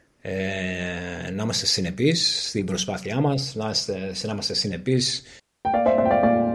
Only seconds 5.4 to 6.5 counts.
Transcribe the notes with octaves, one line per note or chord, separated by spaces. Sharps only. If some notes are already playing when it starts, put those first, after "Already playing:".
G5
A#3 D5 F5
C5 E5
A#2 C5 E5
G5
D5 F5
A#2 D5 F5